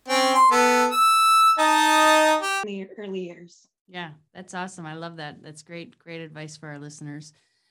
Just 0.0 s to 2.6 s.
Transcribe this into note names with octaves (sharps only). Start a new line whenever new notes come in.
C4 C#4
C6
B3 A4
E6
D#4 D#5 A5
G4